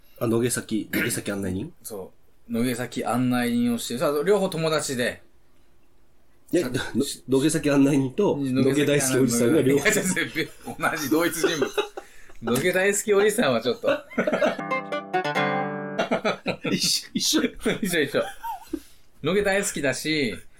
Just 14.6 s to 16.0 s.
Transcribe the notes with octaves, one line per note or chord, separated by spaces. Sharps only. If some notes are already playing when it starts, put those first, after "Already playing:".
Already playing: G2 E3
C4 C5
D4 D5
F#3 F#4
D3 D4
F#2 D3 G3 C4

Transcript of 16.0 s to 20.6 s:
一緒、一緒。一緒一緒。野毛大好きだし、